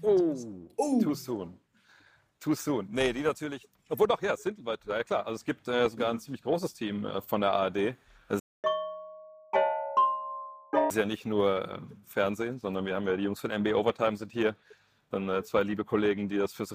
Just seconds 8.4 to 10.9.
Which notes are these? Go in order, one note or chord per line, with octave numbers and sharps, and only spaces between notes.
D#5 C#6
C5 C#5 D#5 F5 G#5 A5
C6
D4 A4 C#5 D#5 E5 A#5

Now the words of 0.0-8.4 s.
sowas? Oh, too soon. Too soon. Nee, die natürlich, obwohl doch, ja, es sind Leute, ja klar. Also es gibt äh, sogar ein ziemlich großes Team äh, von der ARD. Das